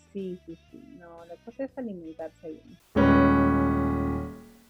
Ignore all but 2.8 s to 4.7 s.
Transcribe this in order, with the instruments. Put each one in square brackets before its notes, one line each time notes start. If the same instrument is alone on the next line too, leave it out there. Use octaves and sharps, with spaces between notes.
[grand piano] D#1 G#3 C#4 B4